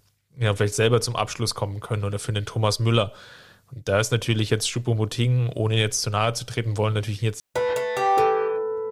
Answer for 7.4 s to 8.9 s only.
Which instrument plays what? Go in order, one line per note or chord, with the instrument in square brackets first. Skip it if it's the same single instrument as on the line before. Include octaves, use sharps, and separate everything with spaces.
[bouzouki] A3 [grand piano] B4
[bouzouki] A3
G4
[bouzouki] E3 [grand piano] A4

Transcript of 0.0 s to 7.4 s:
ja, vielleicht selber zum Abschluss kommen können oder für den Thomas Müller. Und da ist natürlich jetzt Choupo-Moting, ohne jetzt zu nahe zu treten wollen, natürlich jetzt